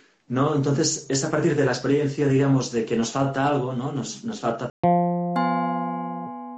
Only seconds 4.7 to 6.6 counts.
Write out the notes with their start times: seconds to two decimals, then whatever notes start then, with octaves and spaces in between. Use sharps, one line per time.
4.84 F3
5.36 B3 G#5 C6